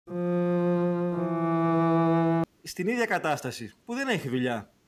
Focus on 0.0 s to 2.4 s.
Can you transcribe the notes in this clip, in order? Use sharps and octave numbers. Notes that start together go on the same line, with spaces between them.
F3
E3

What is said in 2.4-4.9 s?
στην ίδια κατάσταση που δεν έχει δουλειά,